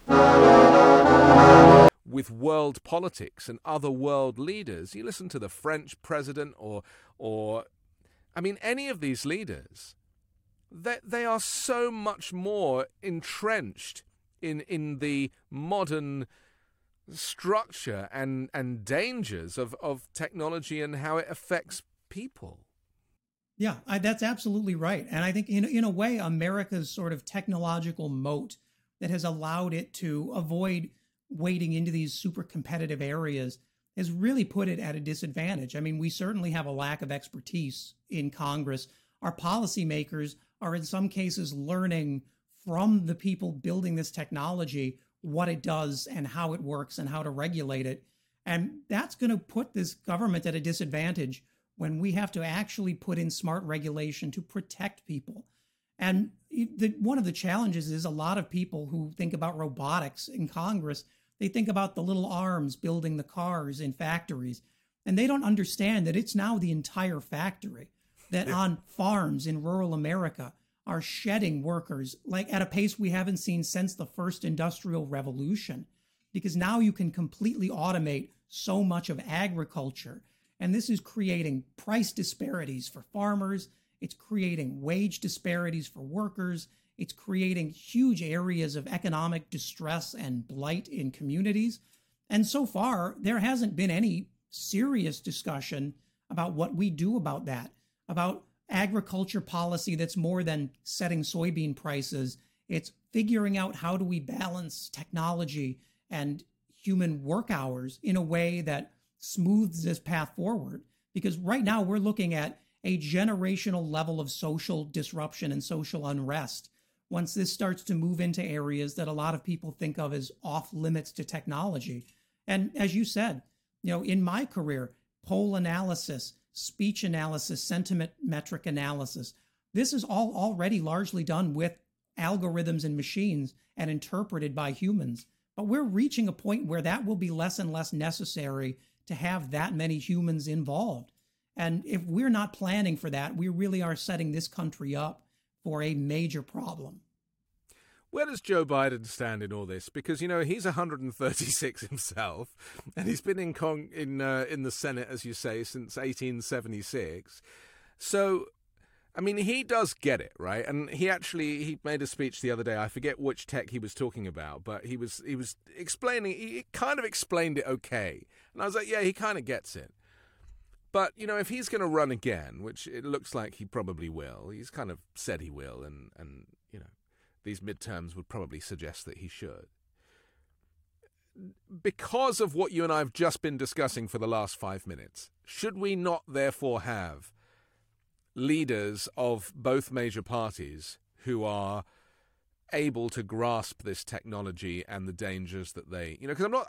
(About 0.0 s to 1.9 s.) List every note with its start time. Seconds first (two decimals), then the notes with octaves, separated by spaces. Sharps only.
0.09 E2 C#3 E3 B3 C#4
0.41 A#3 C4
0.72 B3 C#4
1.03 E2 C#3 E3 C4 D4
1.26 C4
1.35 B3 C#4
1.66 G3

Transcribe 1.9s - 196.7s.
with world politics and other world leaders, you listen to the French president or, or I mean, any of these leaders, they, they are so much more entrenched in in the modern structure and and dangers of of technology and how it affects people. Yeah, I, that's absolutely right, and I think in in a way, America's sort of technological moat that has allowed it to avoid wading into these super competitive areas has really put it at a disadvantage. I mean, we certainly have a lack of expertise in Congress. Our policymakers are in some cases learning from the people building this technology what it does and how it works and how to regulate it. And that's going to put this government at a disadvantage when we have to actually put in smart regulation to protect people. And the, one of the challenges is a lot of people who think about robotics in Congress, they think about the little arms building the cars in factories, and they don't understand that it's now the entire factory. that on farms in rural America are shedding workers like at a pace we haven't seen since the first industrial revolution. Because now you can completely automate so much of agriculture. And this is creating price disparities for farmers. It's creating wage disparities for workers. It's creating huge areas of economic distress and blight in communities. And so far there hasn't been any serious discussion about what we do about that, about agriculture policy that's more than setting soybean prices. It's figuring out how do we balance technology and human work hours in a way that smooths this path forward. Because right now we're looking at a generational level of social disruption and social unrest. Once this starts to move into areas that a lot of people think of as off limits to technology. And as you said, you know, in my career, poll analysis, speech analysis, sentiment metric analysis. This is all already largely done with algorithms and machines and interpreted by humans. But we're reaching a point where that will be less and less necessary to have that many humans involved. And if we're not planning for that, we really are setting this country up for a major problem. Where does Joe Biden stand in all this? Because you know he's 136 himself, and he's been in Cong- in uh, in the Senate, as you say, since 1876. So, I mean, he does get it, right? And he actually he made a speech the other day. I forget which tech he was talking about, but he was he was explaining. He kind of explained it okay, and I was like, yeah, he kind of gets it. But you know, if he's going to run again, which it looks like he probably will, he's kind of said he will, and and you know these midterms would probably suggest that he should. Because of what you and I have just been discussing for the last five minutes, should we not therefore have leaders of both major parties who are able to grasp this technology and the dangers that they you know because I'm not